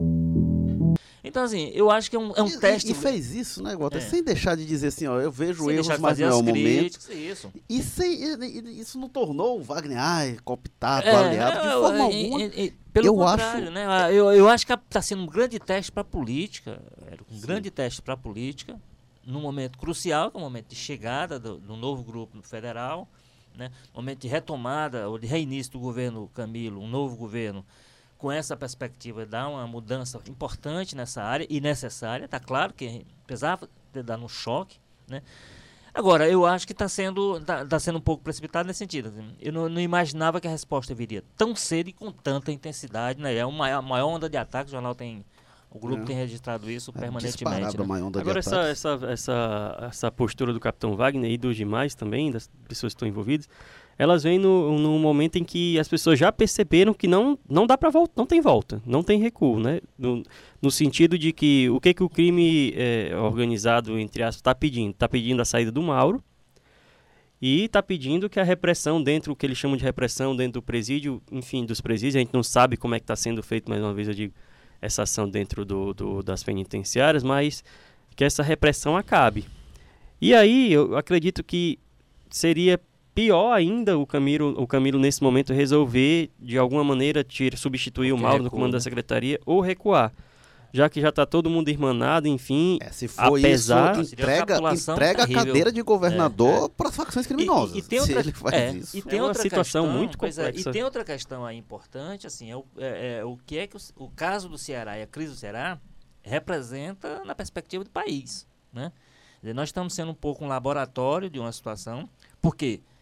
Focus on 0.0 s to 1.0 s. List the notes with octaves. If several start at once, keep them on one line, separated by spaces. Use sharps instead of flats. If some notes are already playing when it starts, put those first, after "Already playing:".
Already playing: E2
E1
E3